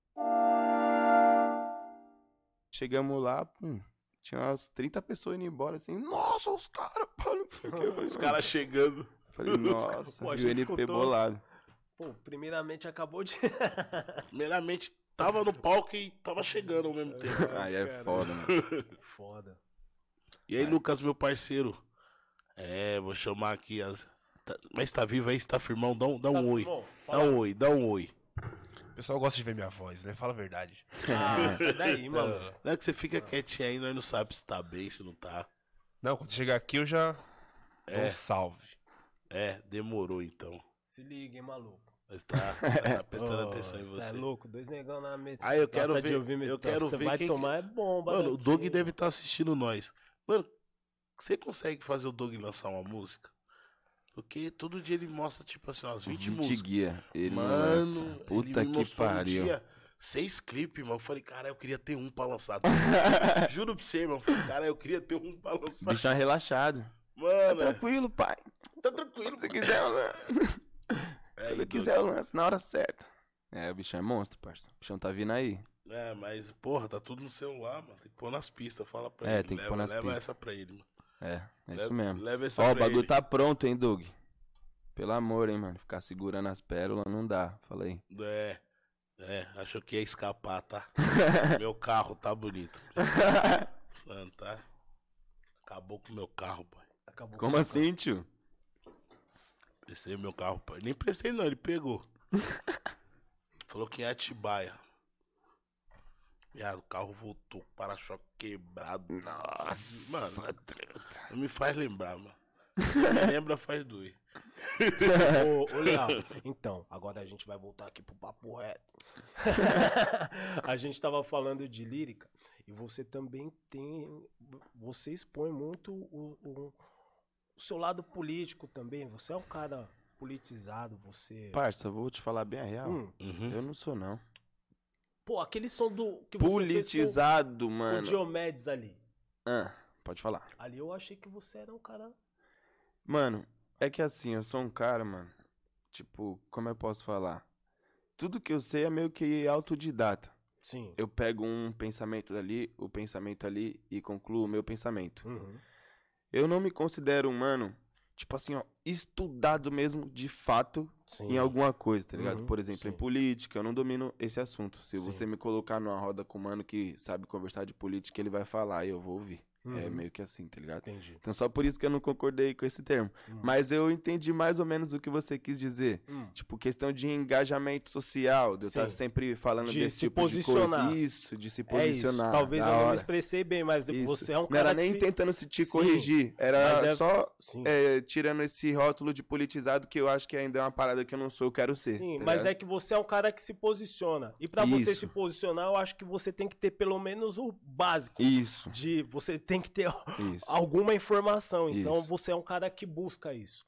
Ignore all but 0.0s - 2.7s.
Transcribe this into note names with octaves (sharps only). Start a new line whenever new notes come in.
A#3 D4 E4 G4 E5 F5